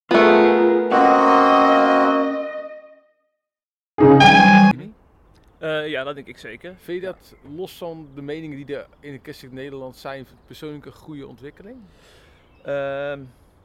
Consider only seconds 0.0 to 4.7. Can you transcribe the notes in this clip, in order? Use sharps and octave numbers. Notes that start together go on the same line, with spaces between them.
A3 B3 F4 G#4 A#4
A#3 C4 C#4 F#4 A#4 D#5 F#5
C#3 D#4 G#4
E3 F#3 G3 G5 G#5
C5 C#6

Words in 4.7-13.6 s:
je niet? Eh, ja, dat denk ik zeker. Vind je dat, los van de meningen die er in het christelijk Nederland zijn, persoonlijk een goede ontwikkeling? Ehm,